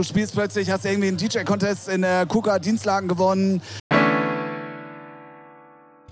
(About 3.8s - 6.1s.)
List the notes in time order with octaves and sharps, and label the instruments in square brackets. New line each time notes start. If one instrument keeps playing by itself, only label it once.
[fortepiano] D3 E3 A3 B3 C#4 D4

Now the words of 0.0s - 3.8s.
spielst plötzlich, hast irgendwie einen DJ-Contest in der KUKA Dienstlagen gewonnen,